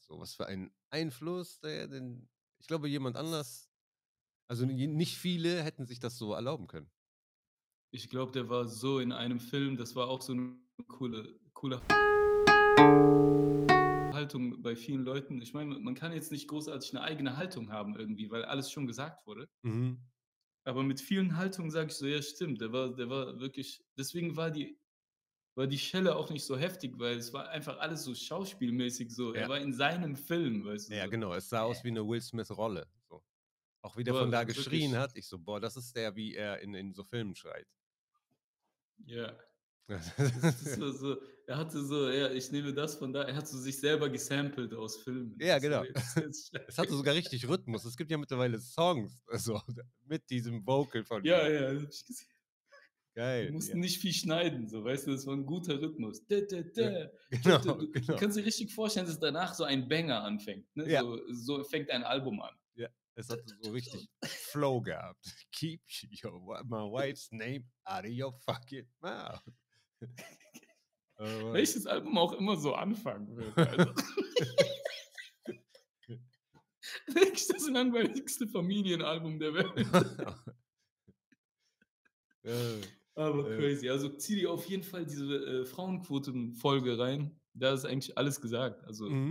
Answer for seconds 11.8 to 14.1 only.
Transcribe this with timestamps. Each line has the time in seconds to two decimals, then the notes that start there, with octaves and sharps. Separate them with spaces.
11.90 G#4
12.47 G#4
12.77 D3
13.69 F#4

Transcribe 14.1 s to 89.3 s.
Haltung bei vielen Leuten. Ich meine, man kann jetzt nicht großartig eine eigene Haltung haben irgendwie, weil alles schon gesagt wurde. Mhm. Aber mit vielen Haltungen sage ich so, ja, stimmt, der war, der war wirklich, deswegen war die, war die Schelle auch nicht so heftig, weil es war einfach alles so schauspielmäßig so. Ja. Er war in seinem Film, weißt du. Ja, so. genau. Es sah aus wie eine Will Smith-Rolle. So. Auch wie der Boah, von da geschrien hat. Ich so, boah, das ist der, wie er in, in so Filmen schreit. Ja. So, er hatte so, ja, ich nehme das von da, er hat so sich selber gesampelt aus Filmen. Ja, genau. es hatte sogar richtig Rhythmus. Es gibt ja mittlerweile Songs also, mit diesem Vocal von ja, ihm. ja, hab ich gesehen. Geil. Wir mussten ja. nicht viel schneiden, so, weißt du, das war ein guter Rhythmus. Dä, dä, dä. Genau, Du, du genau. kannst dir richtig vorstellen, dass danach so ein Banger anfängt. Ne? Ja. So, so fängt ein Album an. Es hat so richtig Flow gehabt. Keep your, my wife's name out of your fucking mouth. Aber- Welches Album auch immer so anfangen wird. Also. Wirklich das langweiligste Familienalbum der Welt. Aber Äh. crazy. Also zieh dir auf jeden Fall diese äh, Frauenquoten-Folge rein. Da ist eigentlich alles gesagt. Also Mhm.